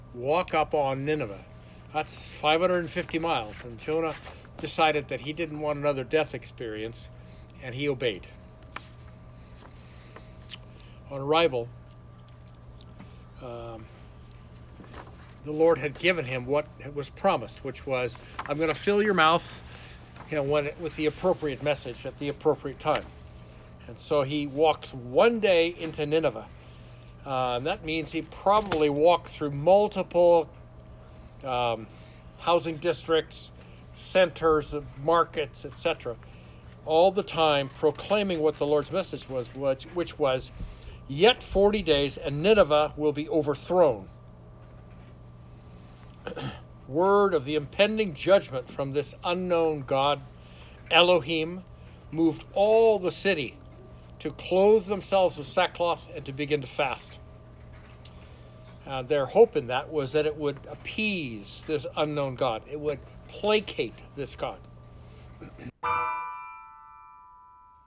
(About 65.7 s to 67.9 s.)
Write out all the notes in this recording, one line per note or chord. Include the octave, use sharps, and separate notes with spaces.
A5 B5 D6 E6 F#6 D7